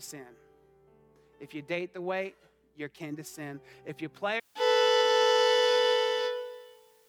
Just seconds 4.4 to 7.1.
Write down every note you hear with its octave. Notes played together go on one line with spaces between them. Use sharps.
A4 B4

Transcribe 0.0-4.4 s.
sin. If you date the weight, you're kin to sin. If you play